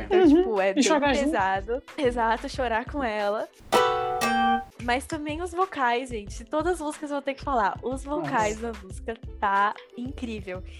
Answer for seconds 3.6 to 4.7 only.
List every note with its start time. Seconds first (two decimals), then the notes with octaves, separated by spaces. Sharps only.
3.72 B2 A#3 G4 A4 B4 F#5
4.21 A#3 G5